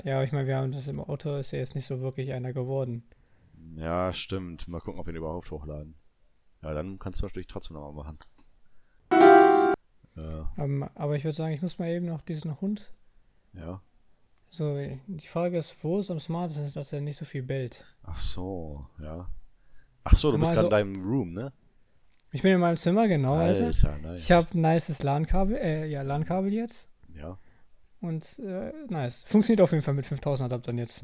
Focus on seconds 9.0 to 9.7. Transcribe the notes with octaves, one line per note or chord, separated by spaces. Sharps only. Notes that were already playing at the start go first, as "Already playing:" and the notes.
E4 F#4
F4 G4